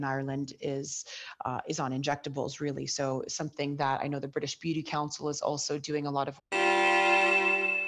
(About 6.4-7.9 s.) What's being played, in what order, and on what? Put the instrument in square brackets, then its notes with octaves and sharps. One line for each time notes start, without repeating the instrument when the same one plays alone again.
[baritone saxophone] G3 [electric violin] F4 [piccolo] E7